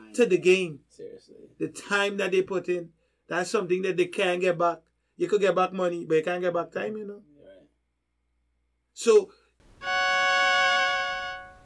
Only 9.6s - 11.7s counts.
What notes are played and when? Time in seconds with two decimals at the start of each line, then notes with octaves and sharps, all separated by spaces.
9.85 C#5 F#5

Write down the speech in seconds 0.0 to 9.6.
to the game Seriously. the time that they put in, that's something that they can't get back. You could get back money, but you can't get back time, you know. Right. So